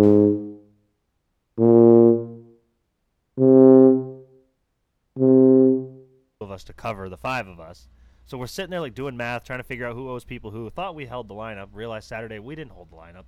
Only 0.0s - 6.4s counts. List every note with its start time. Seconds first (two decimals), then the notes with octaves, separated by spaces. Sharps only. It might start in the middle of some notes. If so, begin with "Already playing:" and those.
Already playing: G#2
1.59 A#2
3.39 C3
5.19 C3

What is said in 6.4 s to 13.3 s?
of us to cover the five of us. So we're sitting there like doing math, trying to figure out who owes people who. Thought we held the lineup. Realized Saturday we didn't hold the lineup.